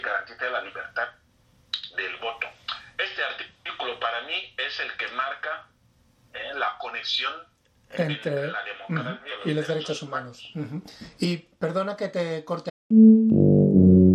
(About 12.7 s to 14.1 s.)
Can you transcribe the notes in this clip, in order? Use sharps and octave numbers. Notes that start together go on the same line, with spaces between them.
A3
G1
F#2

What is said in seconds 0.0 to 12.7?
garantice la libertad del voto. Este artículo para mí es el que marca eh, la conexión entre, la democracia y los derechos humanos. Y perdona que te corte